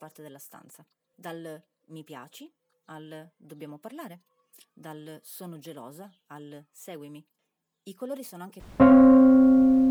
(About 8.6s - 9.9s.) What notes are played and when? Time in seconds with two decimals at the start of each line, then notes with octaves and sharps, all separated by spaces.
8.80 C4 C#5 F5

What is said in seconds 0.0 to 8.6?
parte della stanza. Dal mi piaci al dobbiamo parlare, dal sono gelosa al seguimi. I colori sono anche